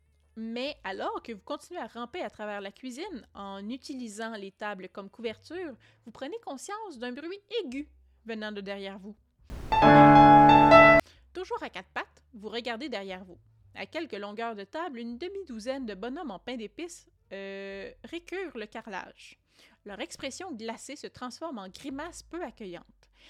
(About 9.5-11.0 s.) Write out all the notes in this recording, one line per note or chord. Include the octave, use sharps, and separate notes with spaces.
A5
D3 A3 D4 G#5
G#5
A5
E5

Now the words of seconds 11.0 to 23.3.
Toujours à quatre pattes, vous regardez derrière vous. À quelques longueurs de table, une demi-douzaine de bonhommes en pain d'épices euh, récurent le carrelage. Leur expression glacée se transforme en grimace peu accueillante.